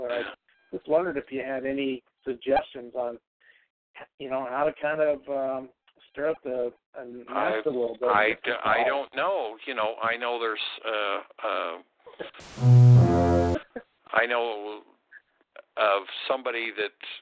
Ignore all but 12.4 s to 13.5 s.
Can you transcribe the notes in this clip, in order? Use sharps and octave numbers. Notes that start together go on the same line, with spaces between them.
B2
F2